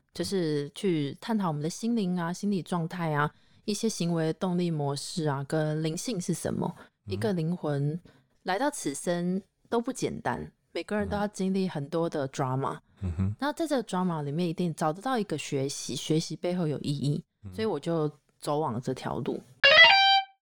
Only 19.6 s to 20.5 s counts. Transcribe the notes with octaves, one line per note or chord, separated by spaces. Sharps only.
C#5
D#5
E5
A#5
G5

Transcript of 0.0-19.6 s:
就是去探讨我们的心灵啊、心理状态啊、一些行为的动力模式啊，跟灵性是什么。嗯、一个灵魂 来到此生都不简单，每个人都要经历很多的 drama。嗯哼，那在这个 drama 里面，一定找得到一个学习，学习背后有意义，嗯、所以我就走往了这条路，